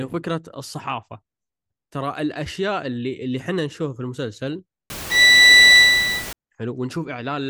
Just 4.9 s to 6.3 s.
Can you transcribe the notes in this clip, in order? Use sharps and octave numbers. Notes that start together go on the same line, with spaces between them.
B6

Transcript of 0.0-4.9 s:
هو فكرة الصحافة. ترى الأشياء اللي اللي إحنا نشوفها في المسلسل